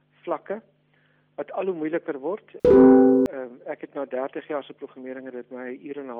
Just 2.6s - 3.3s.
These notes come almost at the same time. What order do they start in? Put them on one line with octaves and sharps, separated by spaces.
B4 A4 G4 C4